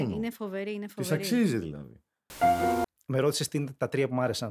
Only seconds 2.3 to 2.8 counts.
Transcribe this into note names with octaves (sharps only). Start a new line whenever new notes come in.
F2 F5
F3 B3 F#4 A#4